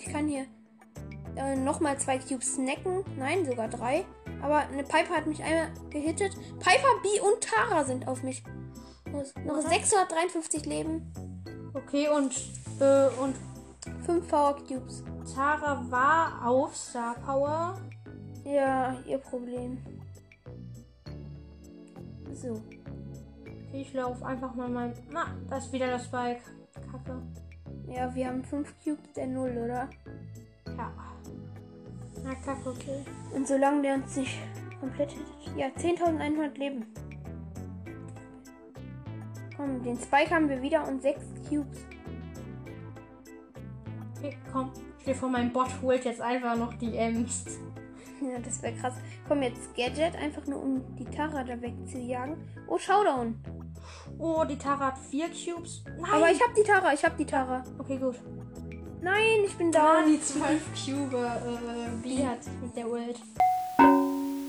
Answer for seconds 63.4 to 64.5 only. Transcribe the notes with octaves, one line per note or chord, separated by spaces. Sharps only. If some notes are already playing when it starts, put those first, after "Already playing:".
Already playing: F#5
C#4 F#4 C#5 A#5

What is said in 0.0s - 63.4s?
Ich kann hier äh, nochmal zwei Cubes snacken. Nein, sogar drei. Aber eine Piper hat mich einmal gehittet. Piper, B und Tara sind auf mich. Noch 653 Leben. Okay, und, äh, und 5 Power Cubes. Tara war auf Star Power. Ja, ihr Problem. So. Okay, ich laufe einfach mal mein. Na, da ist wieder das Spike. Kacke. Ja, wir haben 5 Cubes der 0, oder? Ja. Na, kacke, okay. Und solange der uns nicht komplett hittet. Ja, 10.100 Leben. Komm, den Spike haben wir wieder und 6 Cubes. Okay, komm. Ich stehe vor meinem Bot, holt jetzt einfach noch die Ems. Ja, das wäre krass. Komm jetzt Gadget, einfach nur um die Tara da wegzujagen. Oh, Showdown. Oh, die Tara hat 4 Cubes. Nein. Aber ich hab die Tara, ich hab die Tara. Okay, gut. Nein, ich bin Ah, down. die 12 Cube. Äh, B hat mit der Ult.